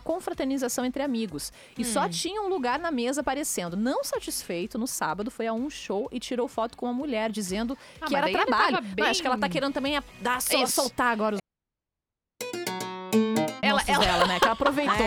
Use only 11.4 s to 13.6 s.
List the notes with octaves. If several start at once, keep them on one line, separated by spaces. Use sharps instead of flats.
B4
F4
F#3
F#3
A3
D#3
C4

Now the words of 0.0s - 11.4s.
confraternização entre amigos. E só tinha um lugar na mesa aparecendo. Não satisfeito, no sábado foi a um show e tirou foto com a mulher, dizendo Ah, que era trabalho. tava Não, bem- acho que ela tá querendo também a- dar, sol- soltar agora os